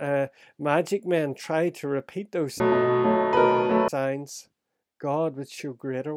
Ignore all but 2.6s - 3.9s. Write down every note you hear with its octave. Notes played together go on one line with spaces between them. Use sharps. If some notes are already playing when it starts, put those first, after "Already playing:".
Already playing: B2 F#3 A3
B2
F#3 A3
B4
B2 A#4
F#3 A3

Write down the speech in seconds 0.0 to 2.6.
uh, magic men tried to repeat those